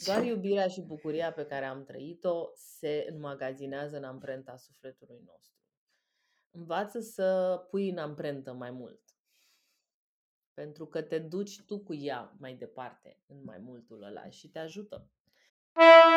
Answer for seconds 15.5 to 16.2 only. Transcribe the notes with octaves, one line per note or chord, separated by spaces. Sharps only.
E4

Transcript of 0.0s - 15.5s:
Doar iubirea și bucuria pe care am trăit-o se înmagazinează în amprenta sufletului nostru. Învață să pui în amprentă mai mult pentru că te duci tu cu ea mai departe în mai multul ăla și te ajută.